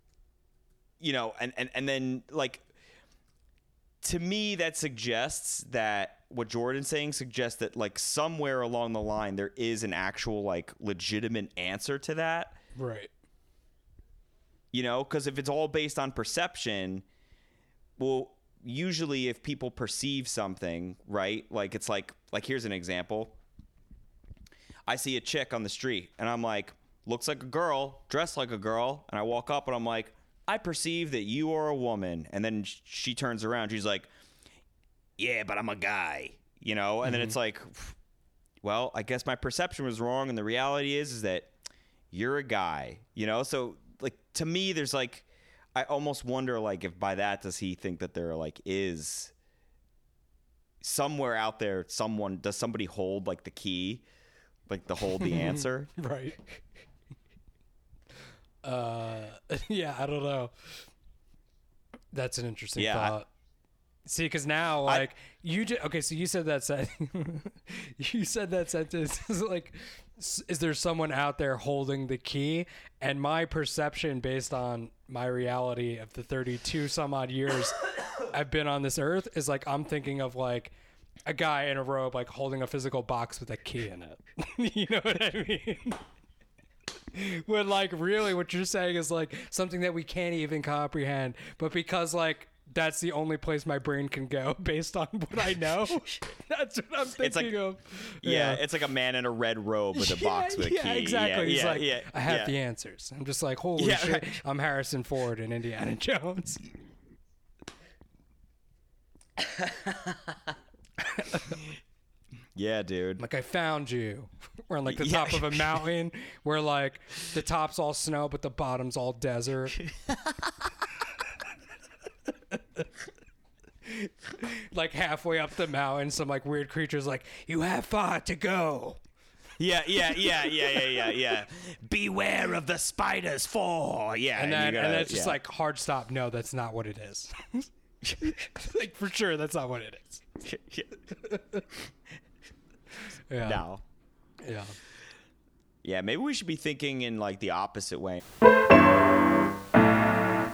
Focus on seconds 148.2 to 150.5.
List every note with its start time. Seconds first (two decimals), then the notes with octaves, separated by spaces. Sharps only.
148.42 A3 B4 C5
148.70 E2 G2 E4 C#5 C6 E7
149.74 B1 A2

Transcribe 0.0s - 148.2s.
you know, and, and, and then like to me that suggests that what Jordan's saying suggests that like somewhere along the line there is an actual like legitimate answer to that. Right. You know, because if it's all based on perception, well, usually if people perceive something, right? Like it's like like here's an example. I see a chick on the street and I'm like, looks like a girl, dressed like a girl, and I walk up and I'm like, I perceive that you are a woman. And then she turns around, she's like, Yeah, but I'm a guy. You know? And then it's mm-hmm. like, well, I guess my perception was wrong, and the reality is is that you're a guy. You know? So like to me, there's like I almost wonder like if by that does he think that there like is somewhere out there someone does somebody hold like the key like the hold the answer Right. Uh. Yeah. I don't know. That's an interesting Yeah, I- thought. See, because now, like you just okay. So you said that sentence. you said that sentence is like, is there someone out there holding the key? And my perception, based on my reality of the thirty-two some odd years I've been on this earth, is like I'm thinking of like a guy in a robe, like holding a physical box with a key in it. you know what I mean? when like really what you're saying is like something that we can't even comprehend but because like that's the only place my brain can go based on what i know. That's what i'm thinking It's like- of. yeah, it's like a man in a red robe with a box yeah, with a key. yeah, exactly. Yeah, he's yeah, like yeah, i have yeah. the answers. I'm just like holy Yeah, shit i'm harrison ford and indiana jones yeah dude. Like i found you. We're on like the Yeah. top of a mountain. Where like the top's all snow but the bottom's all desert. Like halfway up the mountain some like weird creatures like you have far to go. Yeah yeah yeah yeah yeah yeah yeah. Beware of the spiders for yeah and then and then it's just yeah. like hard stop. No that's not what it is. Like for sure that's not what it is yeah no yeah Yeah, maybe we should be thinking in like the opposite way.